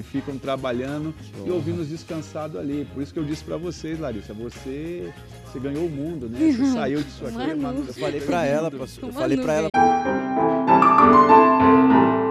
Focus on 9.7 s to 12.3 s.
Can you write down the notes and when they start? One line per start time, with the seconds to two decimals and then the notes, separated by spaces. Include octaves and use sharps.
9.74 E2 E3 A3 G5
10.05 C3 G3 C4
10.36 C3 E3 A3 E4
10.67 C3 E3 G3 C4 E4 A5
10.82 D6
10.98 E2 D3 G3 D4 D6
11.13 C6
11.29 C3 A3 E4 A5
11.60 C2 C3 A3
11.90 A2 E3 G3